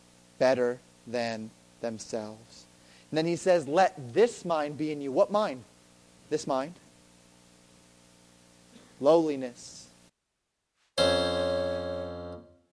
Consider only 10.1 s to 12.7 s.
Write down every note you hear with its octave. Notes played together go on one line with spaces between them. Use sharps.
F2 C#4 C5 C#5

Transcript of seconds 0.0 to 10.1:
better than themselves. And then he says, Let this mind be in you. What mind? This mind. Lowliness